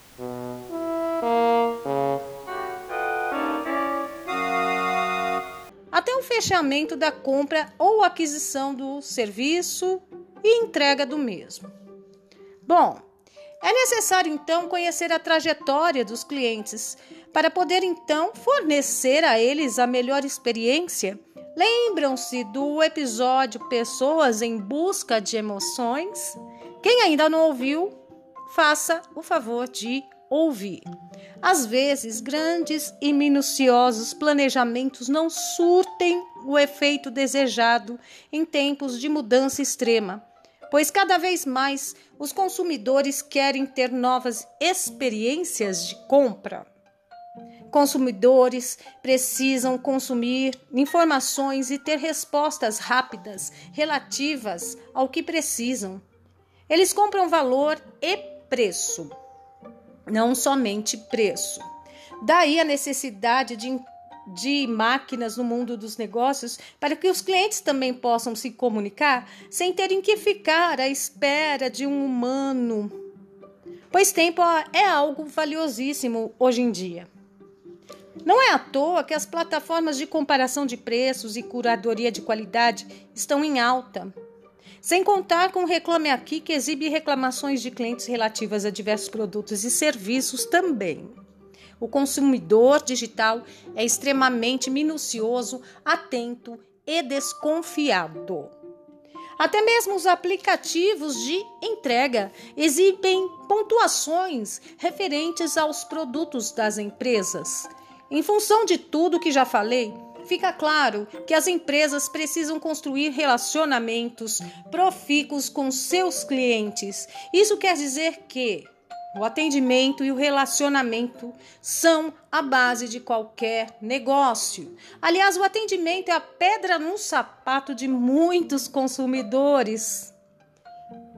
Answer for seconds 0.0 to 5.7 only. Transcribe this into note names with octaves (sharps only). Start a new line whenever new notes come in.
B2
E4
A#3
C#3
A2 F#4 G4
F4 A4 B4 D#5 F#5 G5
G2 A#3 C#4 D#4 D5 A5
C#4 E4 D5
F#2 F#4 F5 D#6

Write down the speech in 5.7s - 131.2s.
até o fechamento da compra ou aquisição do serviço e entrega do mesmo. Bom, é necessário então conhecer a trajetória dos clientes para poder então fornecer a eles a melhor experiência. Lembram-se do episódio Pessoas em Busca de Emoções? Quem ainda não ouviu, faça o favor de ouvir. Às vezes, grandes e minuciosos planejamentos não surtem o efeito desejado em tempos de mudança extrema pois cada vez mais os consumidores querem ter novas experiências de compra. Consumidores precisam consumir informações e ter respostas rápidas relativas ao que precisam. Eles compram valor e preço, não somente preço. Daí a necessidade de de máquinas no mundo dos negócios para que os clientes também possam se comunicar sem terem que ficar à espera de um humano. Pois tempo é algo valiosíssimo hoje em dia. Não é à toa que as plataformas de comparação de preços e curadoria de qualidade estão em alta. Sem contar com o Reclame Aqui, que exibe reclamações de clientes relativas a diversos produtos e serviços também. O consumidor digital é extremamente minucioso, atento e desconfiado. Até mesmo os aplicativos de entrega exibem pontuações referentes aos produtos das empresas. Em função de tudo que já falei, fica claro que as empresas precisam construir relacionamentos profícuos com seus clientes. Isso quer dizer que O atendimento e o relacionamento são a base de qualquer negócio. Aliás, o atendimento é a pedra no sapato de muitos consumidores.